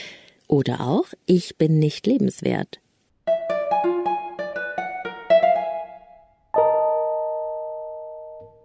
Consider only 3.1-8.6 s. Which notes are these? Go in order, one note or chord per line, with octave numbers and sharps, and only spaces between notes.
E5
D5
G#5
F4
G#5
D5
B4
F#5
A#4
E5
F5
G#5
A#4 D#5 A5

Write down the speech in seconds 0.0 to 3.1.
Oder auch, ich bin nicht lebenswert.